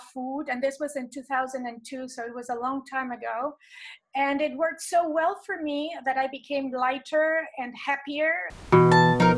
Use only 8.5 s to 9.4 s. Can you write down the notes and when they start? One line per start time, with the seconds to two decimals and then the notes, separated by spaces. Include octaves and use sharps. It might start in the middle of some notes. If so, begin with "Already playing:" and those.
8.72 B2 E3
8.92 A5
9.20 F3 D#4 A#4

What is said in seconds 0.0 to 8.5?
food. And this was in 2002, so it was a long time ago. And it worked so well for me that I became lighter and happier.